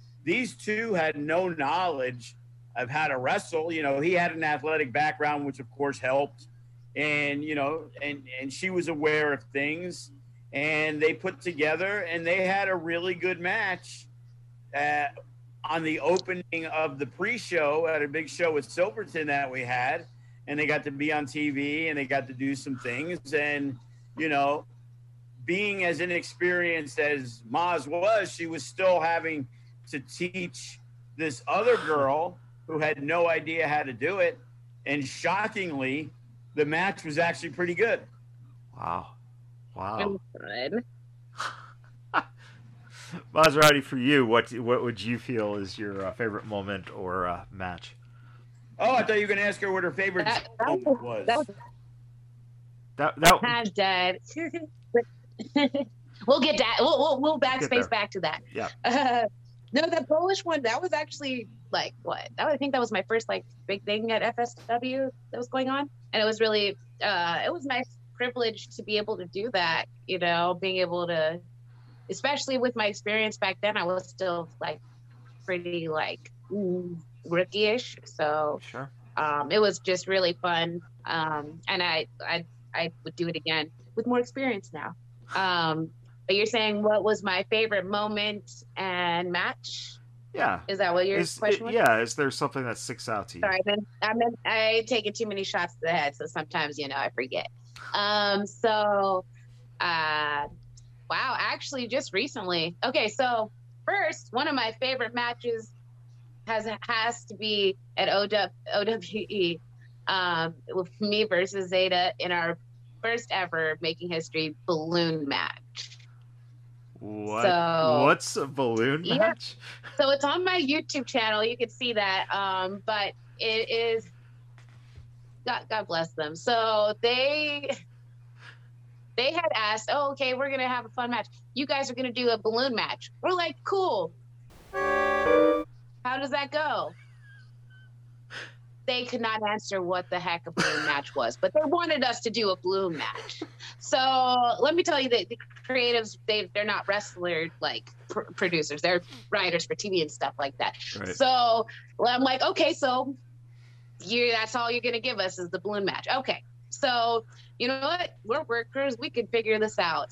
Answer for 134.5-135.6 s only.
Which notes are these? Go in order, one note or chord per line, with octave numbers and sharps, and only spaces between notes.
D2 D3 G4 C#5
D#4 A#4 B4 D5 D6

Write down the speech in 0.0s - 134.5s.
these two had no knowledge of how to wrestle. You know, he had an athletic background, which of course helped. And, you know, and, and she was aware of things. And they put together and they had a really good match. Uh, on the opening of the pre-show at a big show with Silverton that we had, and they got to be on TV and they got to do some things. And you know, being as inexperienced as Maz was, she was still having to teach this other girl who had no idea how to do it. And shockingly, the match was actually pretty good. wow wow Good. Mazzerati, for you, what what would you feel is your uh, favorite moment or uh, match? Oh, I thought you were going to ask her what her favorite That- that moment was. that was That that I'm dead. we'll get that. We'll, we'll, we'll backspace back to that. Yeah. Uh, no, the Polish one, that was actually like what? That I think that was my first like big thing at FSW that was going on. And it was really, uh, it was nice privilege to be able to do that, you know, being able to, especially with my experience back then, I was still like pretty like rookie-ish. So, sure. um, it was just really fun. Um, and I, I, I would do it again with more experience now. Um, but you're saying what was my favorite moment and match? Yeah. Is that what your Is, question was? yeah. Is there something that sticks out to you? Sorry, I've I've been, I taken too many shots to the head, so sometimes you know I forget. Um, so Uh, wow, actually, just recently. Okay, so first, one of my favorite matches has has to be at OW, OWE um, with me versus Zeta in our first ever making history balloon match. What? So, What's a balloon yeah. match? So it's on my YouTube channel. You can see that. Um, but it is. God, God bless them. So they they had asked, "Oh, okay, we're gonna have a fun match. You guys are gonna do a balloon match." We're like, "Cool.